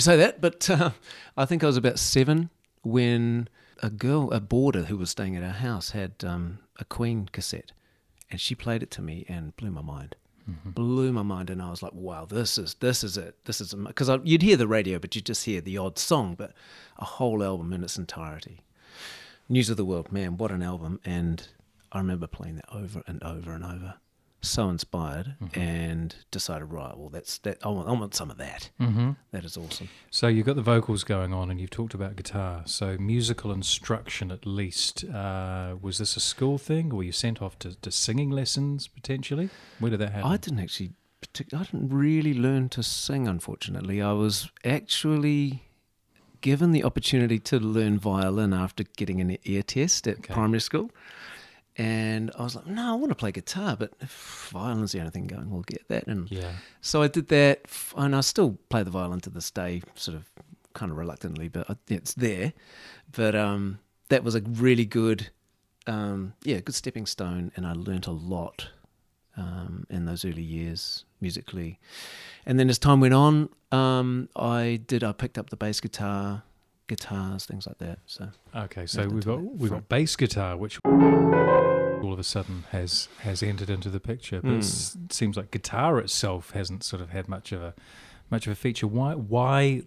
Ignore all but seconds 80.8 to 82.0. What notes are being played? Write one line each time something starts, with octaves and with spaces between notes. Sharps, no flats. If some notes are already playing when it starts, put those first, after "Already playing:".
F#2 C#3 E3 G#4
A4
A4
B4
C5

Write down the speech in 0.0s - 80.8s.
say that, but uh, I think I was about seven when a girl, a boarder who was staying at our house, had um, a Queen cassette, and she played it to me and blew my mind. Mm-hmm. Blew my mind, and I was like, "Wow, this is this is it. This is because you'd hear the radio, but you'd just hear the odd song, but a whole album in its entirety. News of the World, man, what an album! And I remember playing that over and over and over so inspired mm-hmm. and decided, right, well, that's that. I want, I want some of that. Mm-hmm. that is awesome. So you've got the vocals going on, and you've talked about guitar. So musical instruction, at least, uh, was this a school thing, or were you sent off to, to singing lessons potentially? Where did that happen? I didn't actually. I didn't really learn to sing, unfortunately. I was actually given the opportunity to learn violin after getting an ear test at okay. primary school. And I was like, no, I want to play guitar, but violin's the only thing going. We'll get that. And yeah. so I did that, and I still play the violin to this day, sort of kind of reluctantly, but it's there. But um, that was a really good, um, yeah, good stepping stone, and I learnt a lot um, in those early years musically. And then as time went on, um, I did I picked up the bass guitar, guitars, things like that. So Okay, so we've got we've got bass guitar, which